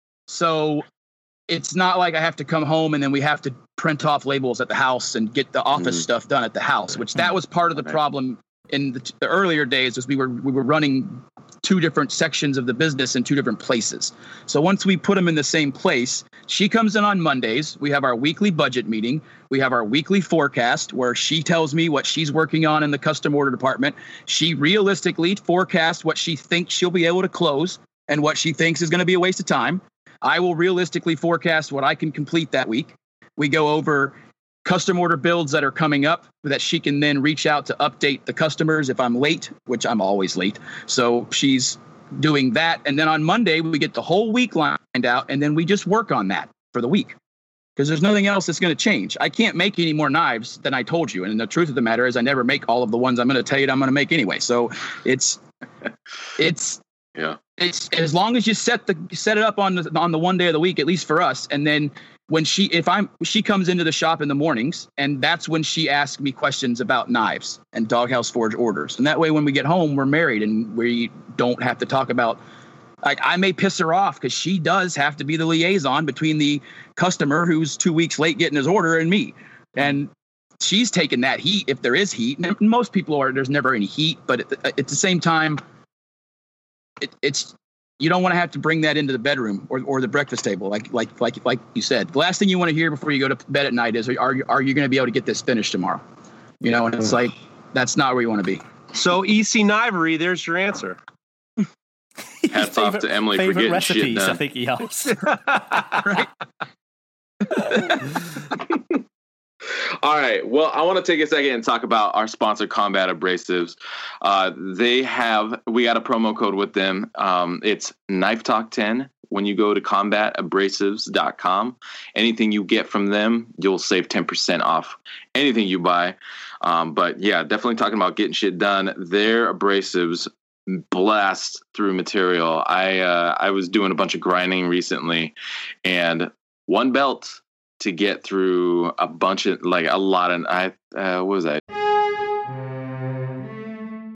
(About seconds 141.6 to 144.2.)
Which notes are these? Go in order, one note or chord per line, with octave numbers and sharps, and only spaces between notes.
G#4
C3
A3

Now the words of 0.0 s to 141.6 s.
so it's not like I have to come home and then we have to print off labels at the house and get the office Mhm. stuff done at the house, which that was part of the problem in the, the earlier days was we were we were running two different sections of the business in two different places. So once we put them in the same place, she comes in on Mondays. We have our weekly budget meeting. We have our weekly forecast where she tells me what she's working on in the custom order department. She realistically forecasts what she thinks she'll be able to close and what she thinks is going to be a waste of time. I will realistically forecast what I can complete that week. We go over custom order builds that are coming up that she can then reach out to update the customers if I'm late, which I'm always late. So she's doing that. And then on Monday, we get the whole week lined out and then we just work on that for the week because there's nothing else that's going to change. I can't make any more knives than I told you. And the truth of the matter is, I never make all of the ones I'm going to tell you I'm going to make anyway. So it's, it's, Yeah. it's as long as you set the set it up on the on the one day of the week, at least for us, and then when she if I'm she comes into the shop in the mornings, and that's when she asks me questions about knives and Doghouse Forge orders, and that way when we get home, we're married and we don't have to talk about. Like I may piss her off because she does have to be the liaison between the customer who's two weeks late getting his order and me, and she's taking that heat if there is heat. And most people are there's never any heat, but at the, at the same time, it, it's you don't want to have to bring that into the bedroom or, or the breakfast table like like like like you said the last thing you want to hear before you go to bed at night is are you, are you going to be able to get this finished tomorrow you know and it's like that's not where you want to be So EC Knivery, there's your answer. Hats off to Emily for favorite getting shit recipes. I think he asked. All right. Well, I want to take a second and talk about our sponsor, Combat Abrasives. Uh, they have we got a promo code with them. Um, it's Knife Talk 10. When you go to combatabrasives.com, anything you get from them, you'll save 10% off anything you buy. Um, but yeah, definitely talking about getting shit done. Their abrasives blast through material. I uh, I was doing a bunch of grinding recently, and one belt to get through a bunch of like a lot of I uh, what was I